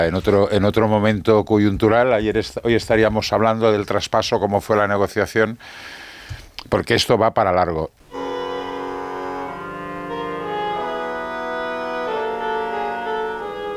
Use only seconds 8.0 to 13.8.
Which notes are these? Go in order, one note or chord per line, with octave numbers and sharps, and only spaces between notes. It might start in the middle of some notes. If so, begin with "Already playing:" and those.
F#2 C#3 F#3 B4
G2 D3 F3
A#4
G#4
F#3 B3 E4 G4 B4
F#3 A#3 D4 G4 A4 A#4
A4
G#4
A4
G#2 E3 G3 G#4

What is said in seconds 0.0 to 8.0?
En otro, en otro momento coyuntural, ayer hoy estaríamos hablando del traspaso, cómo fue la negociación, porque esto va para largo.